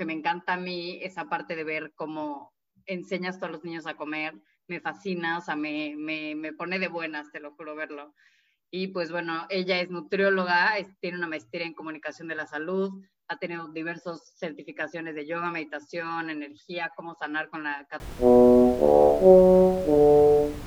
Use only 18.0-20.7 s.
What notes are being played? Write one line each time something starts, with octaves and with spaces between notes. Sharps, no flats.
B2
D2
F#3
D3